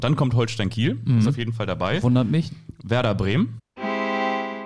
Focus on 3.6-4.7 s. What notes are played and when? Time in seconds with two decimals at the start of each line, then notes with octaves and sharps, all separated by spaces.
3.78 G#3 C4 E4 G4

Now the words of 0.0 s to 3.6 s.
Dann kommt Holstein Kiel, ist auf jeden Fall dabei. Wundert mich. Werder Bremen.